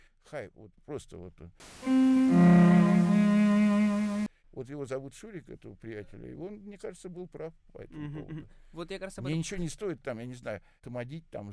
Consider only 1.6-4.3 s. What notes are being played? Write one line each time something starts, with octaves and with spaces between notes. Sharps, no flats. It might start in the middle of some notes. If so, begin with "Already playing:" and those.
C4
F3 G#3
G#3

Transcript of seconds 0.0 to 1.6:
Хай, вот просто вот.